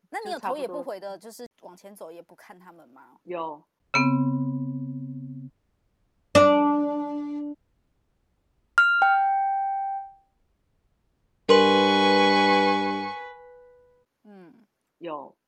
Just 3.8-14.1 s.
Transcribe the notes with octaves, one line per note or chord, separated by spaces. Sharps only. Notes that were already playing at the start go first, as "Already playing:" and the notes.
C#3 B3 C4
D4
F6
G5
G2 A#4 B4 G#5 C6 C#6 F#7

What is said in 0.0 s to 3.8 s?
那你有头也不回的，就是往前走也不看他们吗？有，